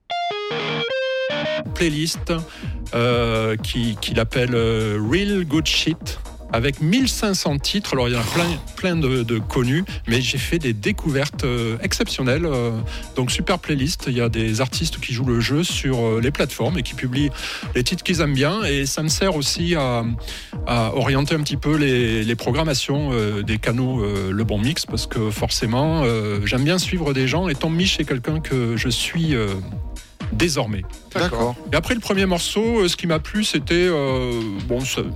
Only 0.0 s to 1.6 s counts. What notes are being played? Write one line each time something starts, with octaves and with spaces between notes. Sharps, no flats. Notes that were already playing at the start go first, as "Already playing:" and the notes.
F5
G#4
D#3 A#3 D4 A#4
G#4
A#4
C5
D#3 A#3 D4 D5
D#5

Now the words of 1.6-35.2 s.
playlist euh, qui- qu'il appelle euh, Real Good Shit. Avec 1500 titres, alors il y en a plein, plein de, de connus, mais j'ai fait des découvertes euh, exceptionnelles. euh, donc super playlist, il y a des artistes qui jouent le jeu sur euh, les plateformes et qui publient les titres qu'ils aiment bien, et ça me sert aussi à, à orienter un petit peu les, les programmations des canaux Le Bon Mix, parce que forcément, j'aime bien suivre des gens, et Tom Mich est quelqu'un que je suis désormais. D'accord. Et après le premier morceau, ce qui m'a plu, c'était euh, bon,